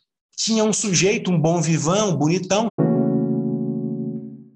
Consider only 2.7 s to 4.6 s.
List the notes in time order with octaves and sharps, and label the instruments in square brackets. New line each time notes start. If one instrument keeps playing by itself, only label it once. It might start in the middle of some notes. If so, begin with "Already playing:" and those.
[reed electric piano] C#3 E3 A3 A#3 C#4 F#4